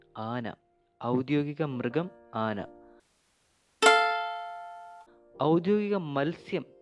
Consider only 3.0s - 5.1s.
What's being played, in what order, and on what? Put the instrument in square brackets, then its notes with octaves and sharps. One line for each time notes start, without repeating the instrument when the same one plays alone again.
[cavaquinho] A4 F5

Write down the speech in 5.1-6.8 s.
ഔദ്യോഗിക മത്സ്യം